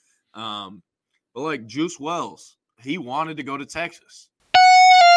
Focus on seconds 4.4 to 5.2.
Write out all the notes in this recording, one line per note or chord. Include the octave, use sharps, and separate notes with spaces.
F#5
F5